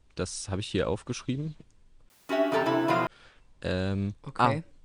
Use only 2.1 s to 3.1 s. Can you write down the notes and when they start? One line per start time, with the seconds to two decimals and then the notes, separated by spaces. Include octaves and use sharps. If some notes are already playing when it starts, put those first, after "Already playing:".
2.29 C#4 F#4 G4 E5
2.52 F2 C3 G4 A4 A#5
2.66 C3 E4
2.88 B2 F3 F#3 F4 F5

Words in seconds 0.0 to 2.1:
Das habe ich hier aufgeschrieben.